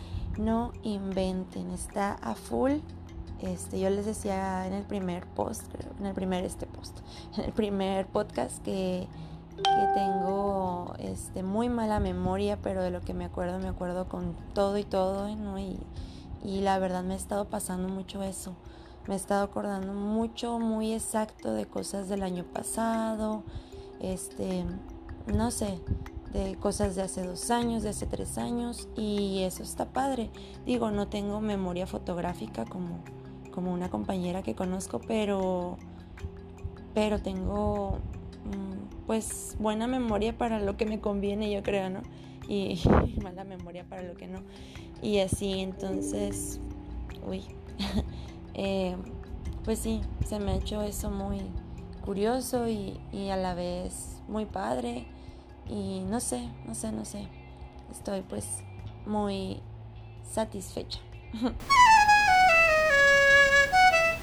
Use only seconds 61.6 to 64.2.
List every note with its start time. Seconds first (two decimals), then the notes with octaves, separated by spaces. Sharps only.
61.70 C#6
61.76 B5
61.86 A5
61.97 G#5
62.07 G#5
62.28 F#5
62.49 E5
62.68 D#5
62.90 C#5
63.72 F#5
63.92 E5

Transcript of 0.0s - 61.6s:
no inventen, está a full. Este, yo les decía en el primer post, en el primer este post, en el primer podcast que, que tengo este, muy mala memoria, pero de lo que me acuerdo, me acuerdo con todo y todo, ¿no? Y, y la verdad me ha estado pasando mucho eso. Me he estado acordando mucho, muy exacto de cosas del año pasado, este, no sé, de cosas de hace dos años, de hace tres años, y eso está padre. Digo, no tengo memoria fotográfica como, como una compañera que conozco, pero, pero tengo mm, pues buena memoria para lo que me conviene, yo creo, ¿no? Y, y mala memoria para lo que no. Y así, entonces, uy. Eh, pues sí, se me ha hecho eso muy curioso y, a la vez muy padre. Y no sé, no sé, no sé. Estoy pues muy satisfecha.